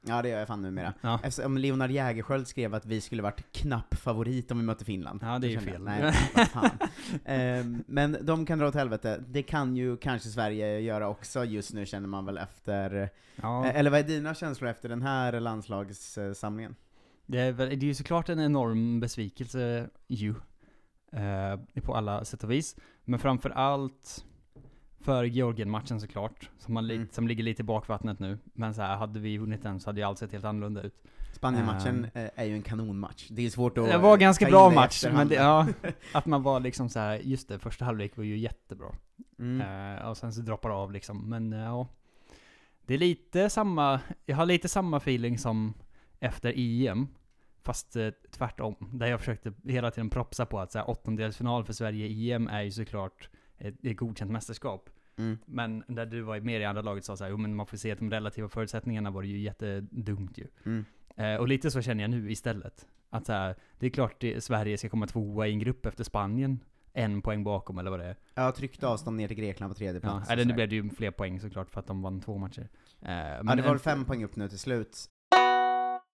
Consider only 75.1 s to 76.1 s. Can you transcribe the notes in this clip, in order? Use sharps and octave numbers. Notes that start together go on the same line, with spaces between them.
B3 F#4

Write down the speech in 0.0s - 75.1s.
Ja det gör jag fan numera. Ja. Eftersom Leonard Jägerskiöld skrev att vi skulle varit knapp favorit om vi mötte Finland. Ja, det är ju fel. Nej, fan. Ehm, men de kan dra åt helvete. Det kan ju kanske Sverige göra också just nu känner man väl efter, Ja. eh, eller vad är dina känslor efter den här landslagssamlingen? Det är, väl, det är ju såklart en enorm besvikelse ju. Eh, på alla sätt och vis. Men framför allt för Georgien-matchen såklart. Som, man li- Mm. som ligger lite i bakvattnet nu. Men så här, hade vi vunnit den så hade ju allt sett helt annorlunda ut. Spanien-matchen eh, är ju en kanonmatch. Det är svårt att Det var eh, ganska bra match, men det, ja, att man var liksom så här, just det, första halvlek var ju jättebra. Mm. Eh, och sen så droppar det av liksom, men eh, ja. Det är lite samma, jag har lite samma feeling som efter EM. Fast eh, tvärtom. Där jag försökte hela tiden propsa på att så här, åttondelsfinal för Sverige i EM är ju såklart ett, ett godkänt mästerskap. Mm. Men där du var mer i andra laget sa så här, jo men man får se att de relativa förutsättningarna var det ju jättedumt ju. Mm. Eh, och lite så känner jag nu istället. Att så här, det är klart det, Sverige ska komma tvåa i en grupp efter Spanien. En poäng bakom eller vad det är. Ja, tryckt avstånd ner till Grekland på tredje Ja, plats. och eller nu blev det ju fler poäng såklart för att de vann två matcher. Eh, Ja, men det var en- fem poäng upp nu till slut.